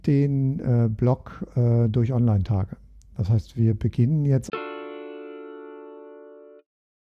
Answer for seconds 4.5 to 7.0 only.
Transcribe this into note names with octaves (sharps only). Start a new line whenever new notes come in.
D4 F4 F#4 A4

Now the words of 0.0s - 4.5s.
den äh, Blog äh, durch Online-Tage. Das heißt, wir beginnen jetzt